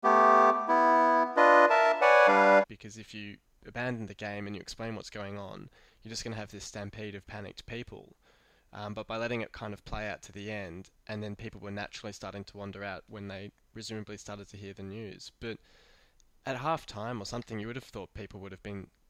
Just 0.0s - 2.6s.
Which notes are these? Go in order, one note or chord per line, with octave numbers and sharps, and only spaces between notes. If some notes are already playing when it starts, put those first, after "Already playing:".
A3 B3 G4
B3 E4
D4 F4 B4 D#5
A#4 E5 A5
B4 C#5 D5 F#5 G#5
G3 D4 B4 F5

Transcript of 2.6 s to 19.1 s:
Because if you abandon the game and you explain what's going on, you're just going to have this stampede of panicked people. Um, but by letting it kind of play out to the end, and then people were naturally starting to wander out when they presumably started to hear the news. But at half time or something, you would have thought people would have been